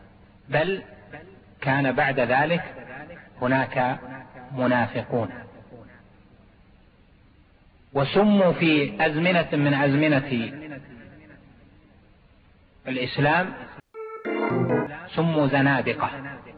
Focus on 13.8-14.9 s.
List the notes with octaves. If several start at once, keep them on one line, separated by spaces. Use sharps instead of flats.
A4
A3 C#4 D#4 F4 A#4 F5
B2 F3 G4
D3 B3 D#4 E4 G#4 B4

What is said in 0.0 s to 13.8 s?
بل كان بعد ذلك هناك منافقون. وسموا في أزمنة من أزمنة الإسلام